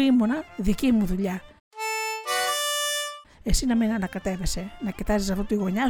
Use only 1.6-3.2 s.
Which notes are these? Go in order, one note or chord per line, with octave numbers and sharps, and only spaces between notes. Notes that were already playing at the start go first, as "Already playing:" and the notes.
A4
F#4 B4 D5
D5